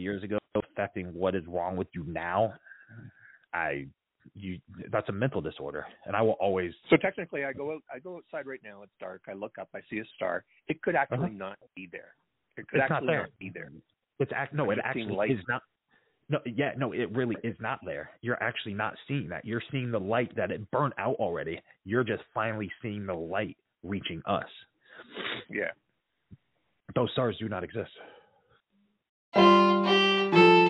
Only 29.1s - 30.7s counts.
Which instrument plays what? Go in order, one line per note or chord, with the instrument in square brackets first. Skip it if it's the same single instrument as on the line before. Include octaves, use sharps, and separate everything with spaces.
[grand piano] G3 [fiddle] F4
[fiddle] G4
[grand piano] F3 [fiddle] A4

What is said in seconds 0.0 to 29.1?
years ago affecting what is wrong with you now, I you that's a mental disorder and i will always so technically i go out i go outside right now it's dark i look up i see a star it could actually uh-huh. not be there. It could it's actually not, there. not be there. It's act no it actually is not no yeah no it really is not there. You're actually not seeing that. You're seeing the light that it burnt out already. You're just finally seeing the light reaching us. Yeah. Those stars do not exist.